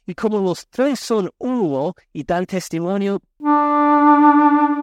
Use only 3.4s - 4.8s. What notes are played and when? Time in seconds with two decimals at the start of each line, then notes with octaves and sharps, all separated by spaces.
3.42 D4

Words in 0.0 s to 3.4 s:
Y como los tres son uno y dan testimonio